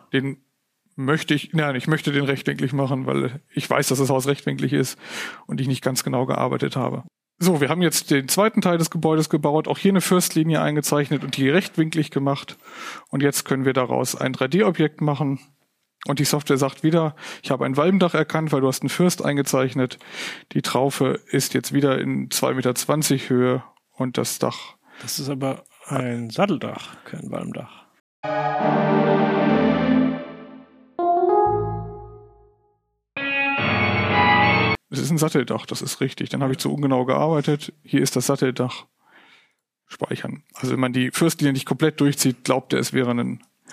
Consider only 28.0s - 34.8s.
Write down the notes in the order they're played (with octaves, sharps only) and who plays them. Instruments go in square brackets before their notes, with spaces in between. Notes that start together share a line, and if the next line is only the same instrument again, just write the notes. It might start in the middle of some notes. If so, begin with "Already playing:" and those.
[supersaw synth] D3 D#5 F#5 G#5 D7
D#3 G3 A3 A#3 D4 G4
E2 A3 C4 D5
[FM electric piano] F4
F#4
G#4
A1
[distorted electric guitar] C#4
[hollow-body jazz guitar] D2 G2 A#2 [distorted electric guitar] D3 G#3 [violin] C#6
[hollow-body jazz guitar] F#2 A#2 [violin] G#4 B5
[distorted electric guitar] D#3 [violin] A4 C#6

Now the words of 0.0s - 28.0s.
Den möchte ich, nein, ich möchte den rechtwinklig machen, weil ich weiß, dass das Haus rechtwinklig ist und ich nicht ganz genau gearbeitet habe. So, wir haben jetzt den zweiten Teil des Gebäudes gebaut, auch hier eine Fürstlinie eingezeichnet und die rechtwinklig gemacht. Und jetzt können wir daraus ein 3D-Objekt machen. Und die Software sagt wieder, ich habe ein Walmdach erkannt, weil du hast einen Fürst eingezeichnet. Die Traufe ist jetzt wieder in 2,20 Meter Höhe und das Dach Das ist aber ein Satteldach, kein Walmdach.